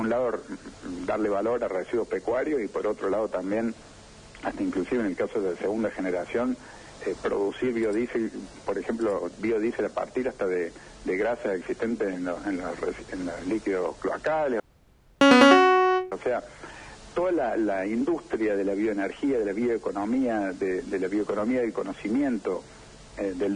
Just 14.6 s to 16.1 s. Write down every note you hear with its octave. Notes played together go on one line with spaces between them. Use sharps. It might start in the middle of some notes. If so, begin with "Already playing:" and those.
C#4
B3
C#4
F#4